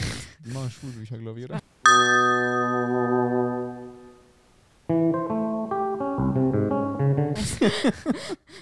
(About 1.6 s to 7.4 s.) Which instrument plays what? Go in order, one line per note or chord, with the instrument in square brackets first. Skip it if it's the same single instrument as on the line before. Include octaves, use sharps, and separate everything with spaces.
[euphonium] B2 [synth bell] D#6 G6 A6
[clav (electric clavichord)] E3
C5
A3
G4
C#4
C2
C3
G#2
C#4
C#3
D3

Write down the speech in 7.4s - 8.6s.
weiß.